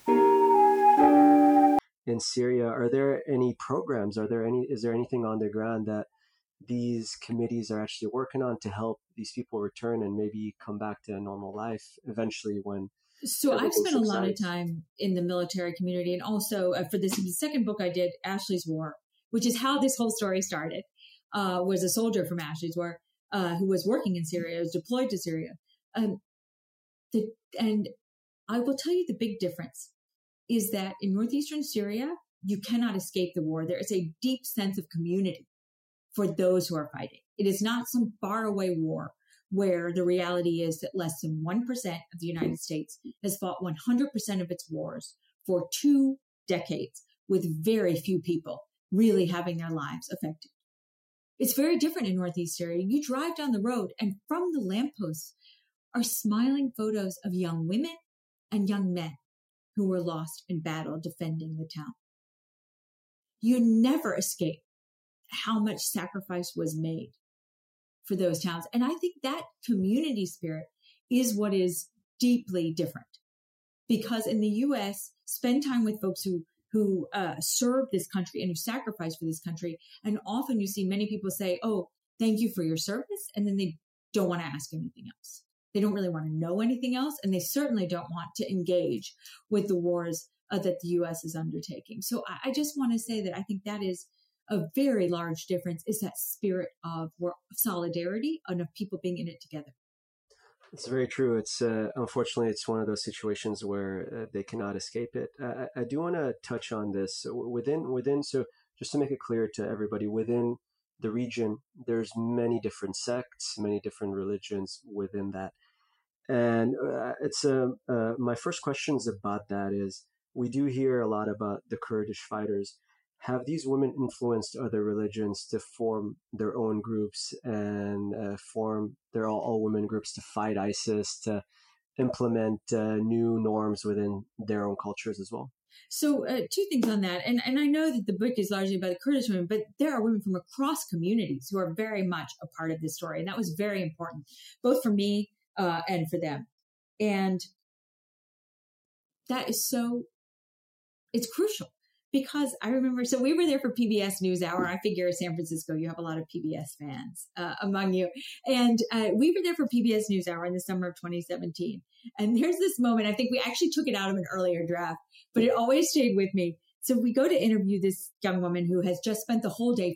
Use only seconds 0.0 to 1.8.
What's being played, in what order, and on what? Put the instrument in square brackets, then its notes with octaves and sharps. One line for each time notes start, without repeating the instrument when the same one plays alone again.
[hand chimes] B3 D#4 G4 A#4 [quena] A#5
[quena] G#5
[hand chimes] D4 F#4 A4 D5 [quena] G5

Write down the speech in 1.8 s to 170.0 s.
in Syria. Are there any programs? Are there any? Is there anything on the ground that these committees are actually working on to help these people return and maybe come back to a normal life eventually when so I've spent a lot of time in the military community, and also uh, for this second book I did, Ashley's War, which is how this whole story started. Uh, was a soldier from Ashley's War uh, who was working in Syria, was deployed to Syria, um, the, and I will tell you the big difference is that in northeastern Syria you cannot escape the war. There is a deep sense of community for those who are fighting. It is not some faraway war where the reality is that less than 1% of the United States has fought 100% of its wars for two decades with very few people really having their lives affected. It's very different in Northeast Syria. You drive down the road and from the lampposts are smiling photos of young women and young men who were lost in battle defending the town. You never escape how much sacrifice was made for those towns. And I think that community spirit is what is deeply different because in the U.S., spend time with folks who who uh, serve this country and who sacrifice for this country. And often you see many people say, "Oh, thank you for your service," and then they don't want to ask anything else. They don't really want to know anything else, and they certainly don't want to engage with the wars uh, that the U.S. is undertaking. So I, I just want to say that I think that is a very large difference is that spirit of solidarity and of people being in it together. It's very true. It's uh, unfortunately it's one of those situations where uh, they cannot escape it. Uh, I do want to touch on this within within. So just to make it clear to everybody, within the region, there's many different sects, many different religions within that, and uh, it's uh, uh, my first questions about that is we do hear a lot about the Kurdish fighters have these women influenced other religions to form their own groups and uh, form their all, all women groups to fight ISIS, to implement uh, new norms within their own cultures as well? So, uh, two things on that, and and I know that the book is largely about the Kurdish women, but there are women from across communities who are very much a part of this story, and that was very important, both for me uh, and for them. And that is so, it's crucial because I remember, so we were there for PBS NewsHour. I figure San Francisco, you have a lot of PBS fans uh, among you. And uh, we were there for PBS NewsHour in the summer of 2017. And there's this moment, I think we actually took it out of an earlier draft, but it always stayed with me. So we go to interview this young woman who has just spent the whole day